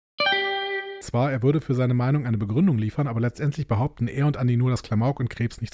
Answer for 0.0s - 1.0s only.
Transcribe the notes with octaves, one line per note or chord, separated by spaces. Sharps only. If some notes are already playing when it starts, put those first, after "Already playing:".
D5
G5
G4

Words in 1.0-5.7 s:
zwar, er würde für seine Meinung eine Begründung liefern, aber letztendlich behaupten er und Andi nur, dass Klamauk und Krebs nicht